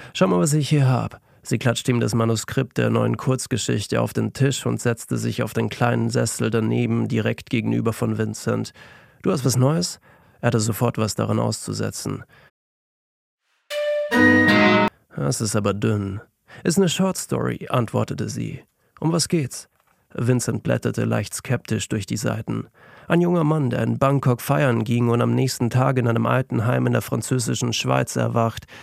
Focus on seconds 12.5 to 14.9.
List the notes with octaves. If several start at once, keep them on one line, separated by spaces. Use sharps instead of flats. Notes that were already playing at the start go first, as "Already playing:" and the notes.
D5
G2 B3 D#4 A#6
A#2 F#3 G#3 F5